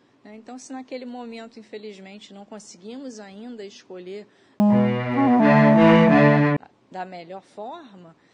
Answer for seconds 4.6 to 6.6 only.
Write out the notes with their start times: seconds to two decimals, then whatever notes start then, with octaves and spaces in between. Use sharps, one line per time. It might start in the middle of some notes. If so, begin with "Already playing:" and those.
Already playing: G#3
4.69 B2
5.16 C#4
5.28 B3
5.39 D3 A3
5.75 E3
6.09 D3